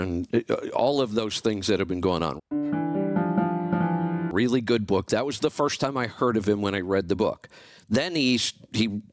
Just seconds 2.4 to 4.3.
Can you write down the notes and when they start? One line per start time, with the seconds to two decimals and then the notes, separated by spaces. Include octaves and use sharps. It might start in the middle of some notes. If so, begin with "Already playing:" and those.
2.51 D3
2.72 E3
2.94 G3
3.16 F3
3.37 F3
3.72 F3
3.80 E3